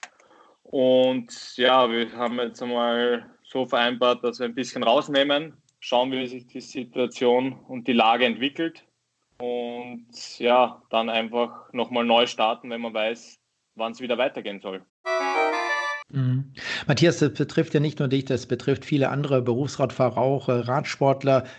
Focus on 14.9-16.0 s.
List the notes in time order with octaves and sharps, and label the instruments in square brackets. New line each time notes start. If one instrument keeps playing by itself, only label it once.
[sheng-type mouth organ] F#4 B5 D6 [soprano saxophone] E5
[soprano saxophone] C#4
[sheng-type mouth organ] D#4 A#4 E5 [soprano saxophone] G5
[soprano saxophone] F4 [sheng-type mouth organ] A5 B5 D6
[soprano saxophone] D5
D5